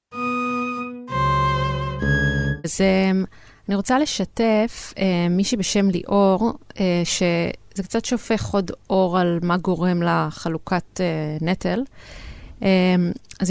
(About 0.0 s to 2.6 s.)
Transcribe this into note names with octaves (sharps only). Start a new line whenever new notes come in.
B3 D#6
C#2 F#3 C5
C#2 D3 G#6